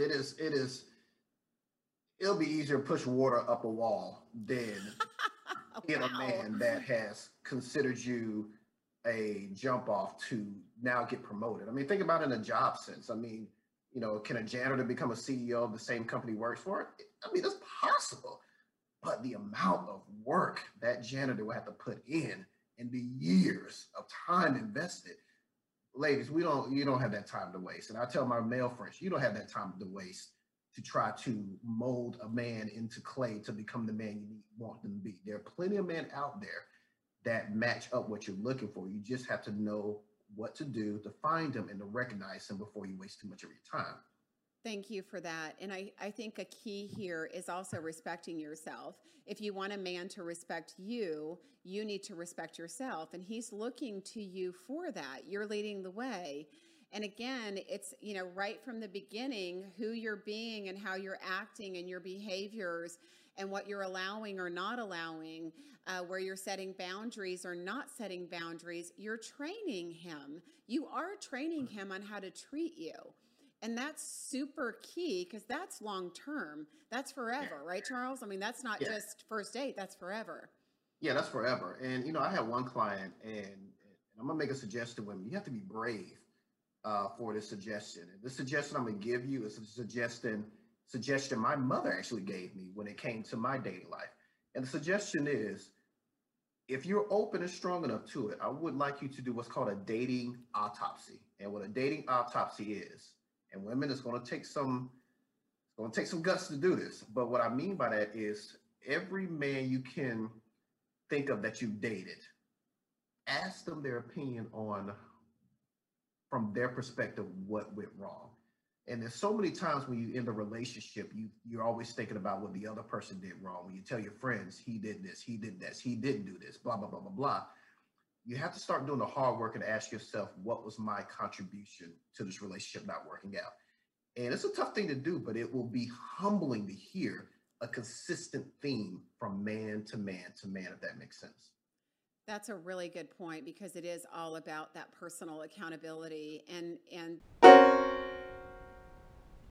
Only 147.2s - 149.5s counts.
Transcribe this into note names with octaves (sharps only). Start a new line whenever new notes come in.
C4 C#4 F#4 A#4